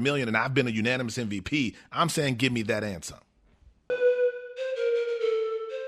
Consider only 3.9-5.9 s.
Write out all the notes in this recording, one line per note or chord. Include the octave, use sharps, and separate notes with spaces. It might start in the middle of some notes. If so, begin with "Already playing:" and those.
Already playing: B4
C5
A#4
A#4
A#4
A4
C5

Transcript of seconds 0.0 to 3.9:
million and I've been a unanimous MVP, I'm saying give me that answer.